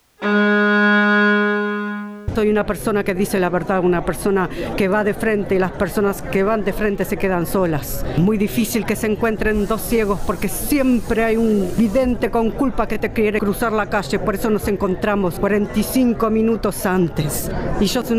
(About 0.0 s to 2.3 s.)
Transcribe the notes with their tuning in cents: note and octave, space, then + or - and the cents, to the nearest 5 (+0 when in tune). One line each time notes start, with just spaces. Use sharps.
G#3 -5 G#4 +0